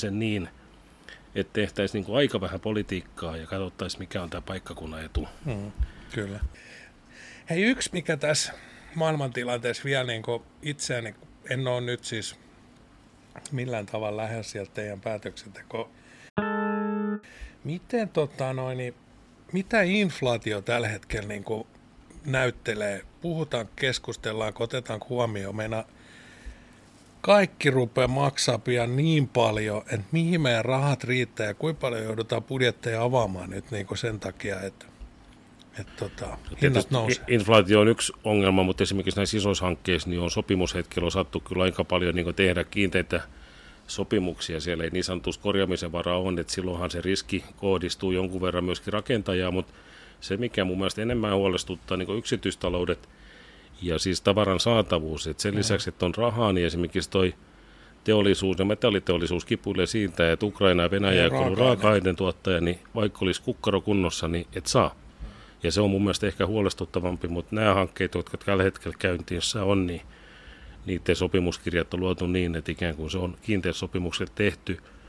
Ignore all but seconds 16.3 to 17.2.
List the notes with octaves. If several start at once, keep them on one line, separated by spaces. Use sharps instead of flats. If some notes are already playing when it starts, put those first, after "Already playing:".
G#3 A4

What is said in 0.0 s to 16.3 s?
sen niin, että tehtäisiin niin aika vähän politiikkaa ja katsottaisiin, mikä on tämä paikkakunnan etu. Hmm. Kyllä. Hei, yksi mikä tässä maailmantilanteessa vielä niin itseäni en ole nyt siis millään tavalla lähes sieltä teidän päätöksenteko.